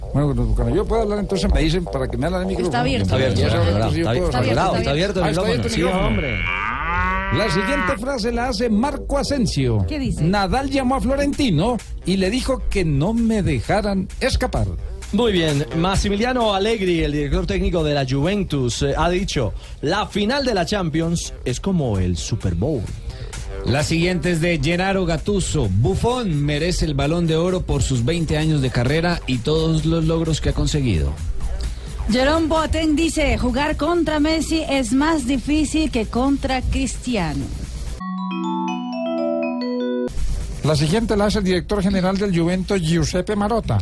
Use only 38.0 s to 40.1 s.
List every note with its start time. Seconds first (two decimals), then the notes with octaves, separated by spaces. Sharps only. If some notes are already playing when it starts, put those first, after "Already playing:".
Already playing: F#3 C#6
38.18 B5
38.31 B3 E4
38.44 A5
38.68 B3 F#5
38.93 E5
39.06 E4
39.18 D5
39.43 B3
39.61 B4
39.80 F#4